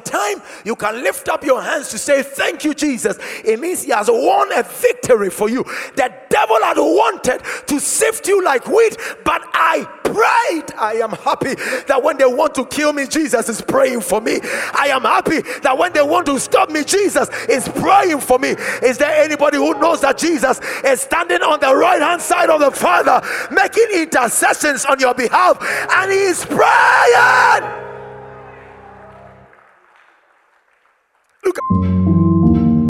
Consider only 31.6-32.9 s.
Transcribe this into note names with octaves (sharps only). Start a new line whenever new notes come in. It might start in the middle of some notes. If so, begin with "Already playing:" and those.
Already playing: C6
F#2
E3
D#2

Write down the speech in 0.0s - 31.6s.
time you can lift up your hands to say, Thank you, Jesus, it means He has won a victory for you. The devil had wanted to sift you like wheat, but I prayed. I am happy that when they want to kill me, Jesus is praying for me. I am happy that when they want to stop me, Jesus is praying for me. Is there anybody who knows that Jesus is standing on the right hand side of the Father, making intercessions on your behalf, and He is praying? Look